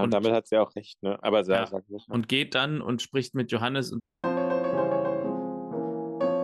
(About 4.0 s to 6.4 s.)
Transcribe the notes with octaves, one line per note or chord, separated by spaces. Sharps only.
F3 C4 C5
C#5
C5
C#5
C#3 E3 G3 C#4 C5
C#5
C5
F3 G#3 C4
E3 A#3 C#4
F3 C4 C#5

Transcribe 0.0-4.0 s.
und damit hat sie auch recht, ne? Aber ja, sagt nicht. Und geht dann und spricht mit Johannes und